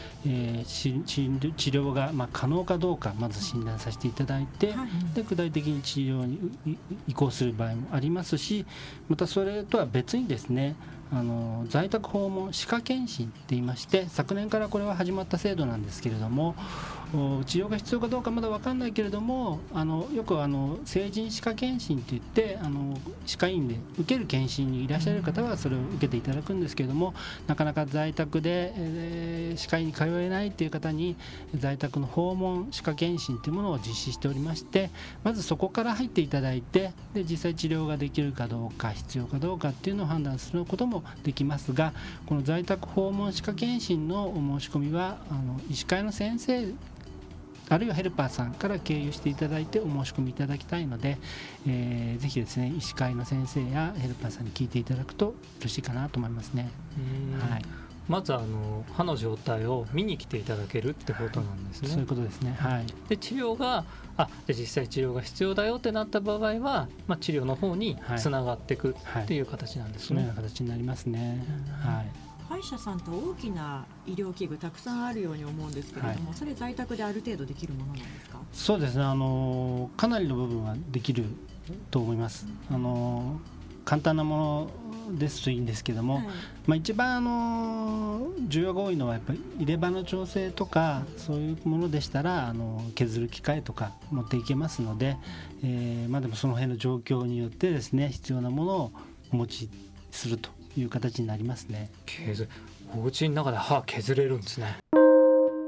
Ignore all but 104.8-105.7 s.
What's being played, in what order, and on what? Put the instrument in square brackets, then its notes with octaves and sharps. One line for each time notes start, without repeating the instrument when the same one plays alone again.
[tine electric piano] D#4 C5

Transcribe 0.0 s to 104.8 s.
えー治療が、まあ、可能かどうかまず診断させていただいて、はい。で具体的に治療にいい移行する場合もありますしまたそれとは別にですねあの在宅訪問歯科検診って言いまして昨年からこれは始まった制度なんですけれどもお治療が必要かどうかまだ分かんないけれどもあのよくあの成人歯科検診って言ってあの歯科医院で受ける検診にいらっしゃる方はそれを受けていただくんですけれどもなかなか在宅で、えー歯科医に通えないっていう方に在宅の訪問歯科検診というものを実施しておりましてまずそこから入っていただいてで実際治療ができるかどうか必要かどうかっていうのを判断することもできますがこの在宅訪問歯科検診のお申し込みはあの医師会の先生あるいはヘルパーさんから経由していただいてお申し込みいただきたいので、えーぜひですね医師会の先生やヘルパーさんに聞いていただくと嬉しいかなと思いますね。はい、まずあの歯の状態を見に来ていただけるってことなんですね。そういうことですね。はい。で治療があじゃあ実際治療が必要だよってなった場合は、まあ、治療の方にはいつながっていくはいっていう形なんですね。そのような形になりますね。はい。歯医者さんと大きな医療器具たくさんあるように思うんですけれども、それ在宅である程度できるものなんですか？そうですね。あのかなりの部分はできると思います。あの簡単なものですといいんですけども、はいまあ、一番あの需要が多いのはやっぱり入れ歯の調整とかそういうものでしたらあの削る機械とか持っていけますので、えーまあ、でもその辺の状況によってですね必要なものをお持ちするという形になりますね。削るお家の中で歯削れるんですね。